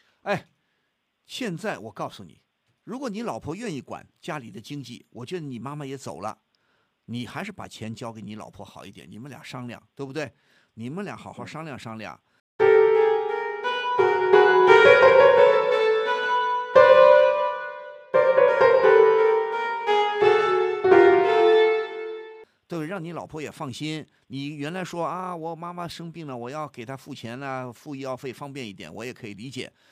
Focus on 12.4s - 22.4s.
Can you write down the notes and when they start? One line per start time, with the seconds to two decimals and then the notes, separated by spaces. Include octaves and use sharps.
12.60 G4 A4 A#4
12.95 G#4
13.30 A#4
13.64 B4
13.98 F#4 G#4 A#4
14.33 F#4 G#4 B4
14.68 G4 A4 A#4
14.85 B4 C#5
15.02 A#4 C5
15.20 B4 C#5
15.37 A4 B4 C#5
15.72 A4
16.07 B4
16.76 B4 C5 D5
18.14 A#4 C5 D5
18.37 B4 C#5
18.49 A#4
18.61 A#4 C5
18.83 G4 A4 B4
19.18 A#4
19.53 A#4
19.87 G#4
20.22 F#4 G#4 A4
20.84 F#4
20.91 F4 G4 A#4
21.26 A4